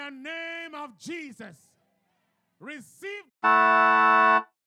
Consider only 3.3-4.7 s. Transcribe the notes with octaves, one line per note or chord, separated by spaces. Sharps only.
A3 E4 F#5 A5